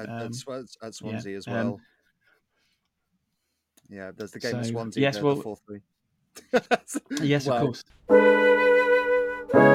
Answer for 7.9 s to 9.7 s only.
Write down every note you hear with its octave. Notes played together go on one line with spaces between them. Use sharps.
G#3 D4 A4 B4
B4
C#3 G#3 B3 E4 G#4 C#5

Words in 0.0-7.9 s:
at, Um, at, Swa- at Swansea as um, well. yeah, there's the game of so, Swansea. yes, well- four three. Yes, Well, of course.